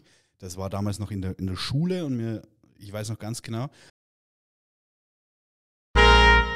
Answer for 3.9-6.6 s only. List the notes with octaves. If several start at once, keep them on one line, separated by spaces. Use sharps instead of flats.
A#1 G#3 C4 A#4